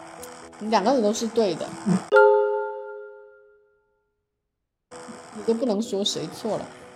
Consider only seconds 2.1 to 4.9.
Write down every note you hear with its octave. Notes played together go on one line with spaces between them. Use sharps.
G#4 C5 A5 F6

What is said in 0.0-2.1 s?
你两个人都是对的，